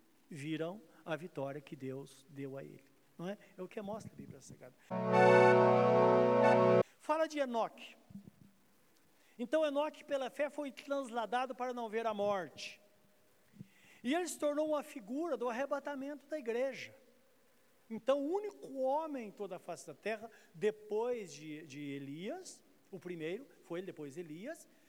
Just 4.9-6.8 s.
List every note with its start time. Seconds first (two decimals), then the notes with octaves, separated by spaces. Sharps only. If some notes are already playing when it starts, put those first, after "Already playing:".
Already playing: B2 F#3 A3
5.12 F#5 A5
6.43 F#5 A5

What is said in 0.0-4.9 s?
viram a vitória que Deus deu a ele. Não é? é o que mostra a Bíblia Sagrada.